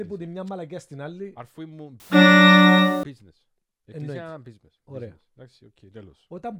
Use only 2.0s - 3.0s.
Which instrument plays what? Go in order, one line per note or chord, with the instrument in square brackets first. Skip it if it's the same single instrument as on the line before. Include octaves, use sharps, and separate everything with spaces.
[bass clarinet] F#3 [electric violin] D4 A#6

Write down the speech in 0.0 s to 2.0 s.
εκκλησία. τη μια μαλακιά στην άλλη. Αρφέ μου